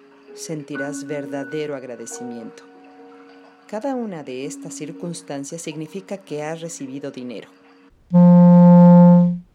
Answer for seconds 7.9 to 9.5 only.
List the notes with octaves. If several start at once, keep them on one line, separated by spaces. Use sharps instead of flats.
F3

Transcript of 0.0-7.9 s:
sentirás verdadero agradecimiento. Cada una de estas circunstancias significa que has recibido dinero